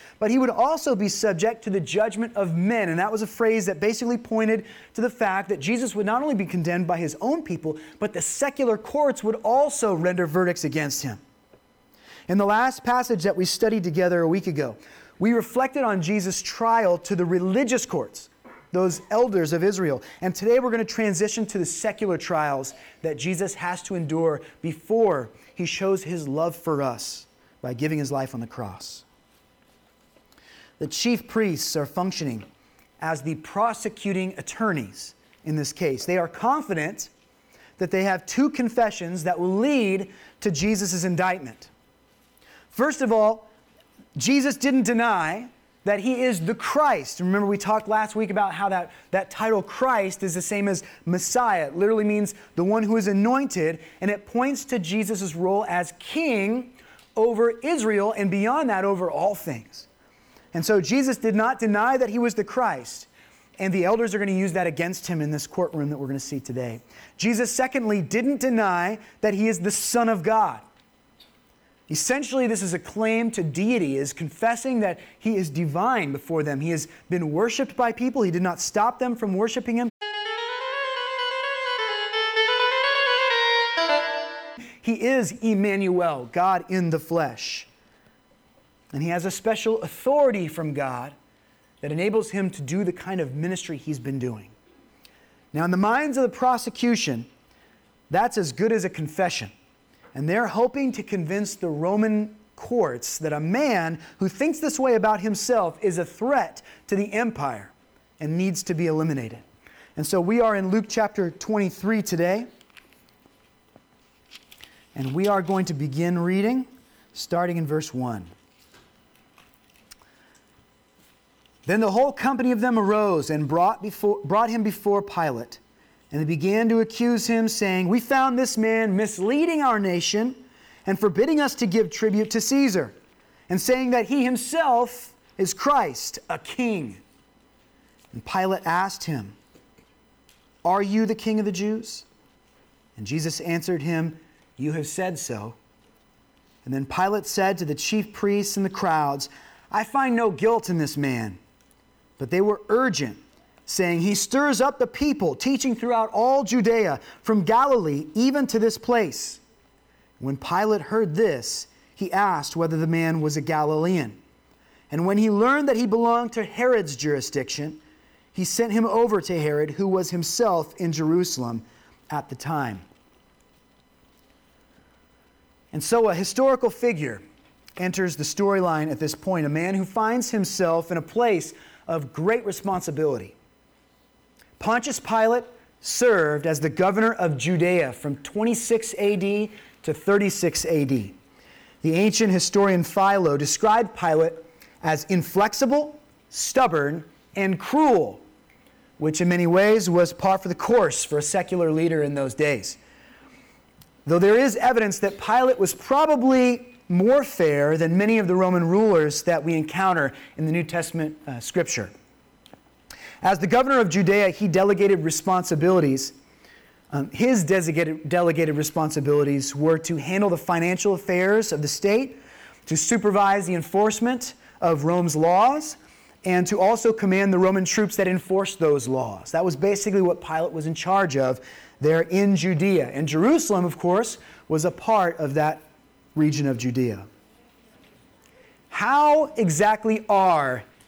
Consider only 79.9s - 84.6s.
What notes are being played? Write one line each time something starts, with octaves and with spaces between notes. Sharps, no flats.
G#4
G#4
A4
A#4
B4
C5
C#5
C5
B4
C5
B4
C5
C#5
C5
B4
A4
G#4
A4
A4
B4
B4
C5
C#5
C#5
B4
C5
A#4
E4
D4